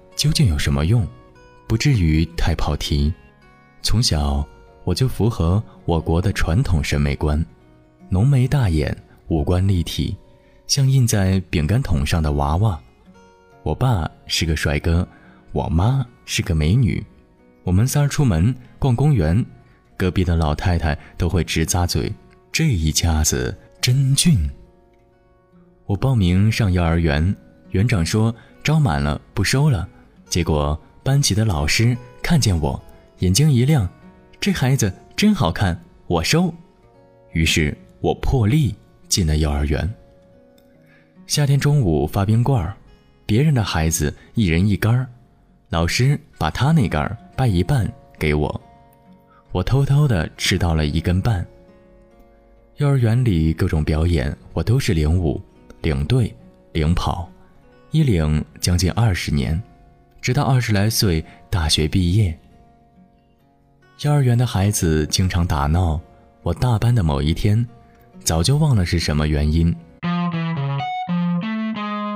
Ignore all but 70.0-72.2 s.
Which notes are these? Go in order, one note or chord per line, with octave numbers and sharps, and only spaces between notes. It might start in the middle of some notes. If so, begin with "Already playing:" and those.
F3
E3
C#3
F#5
F3
A3
G#3